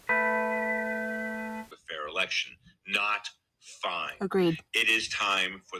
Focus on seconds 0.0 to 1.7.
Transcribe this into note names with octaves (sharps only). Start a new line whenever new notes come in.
A3 B4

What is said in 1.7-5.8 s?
a fair election. Not fine. Agreed. It is time for